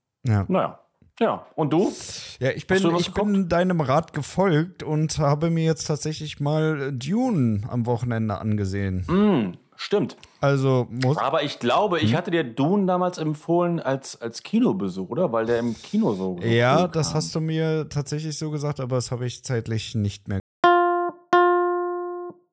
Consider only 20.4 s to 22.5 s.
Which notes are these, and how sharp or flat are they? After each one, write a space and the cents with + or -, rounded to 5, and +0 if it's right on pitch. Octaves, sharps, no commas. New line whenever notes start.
F4 +5
F4 +20